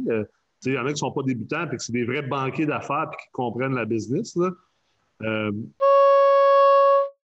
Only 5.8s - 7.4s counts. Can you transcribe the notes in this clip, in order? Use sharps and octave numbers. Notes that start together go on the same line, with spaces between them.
C#5